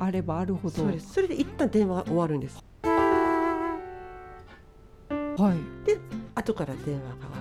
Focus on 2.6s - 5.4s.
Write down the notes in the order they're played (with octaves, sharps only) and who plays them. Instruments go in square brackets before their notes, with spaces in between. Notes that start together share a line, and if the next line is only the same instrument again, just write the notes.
[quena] E4 [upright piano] A4
[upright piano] G4
F#4
G4
D4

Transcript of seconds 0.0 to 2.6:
があればあるほど、そうです。それで一旦電話が終わるんです。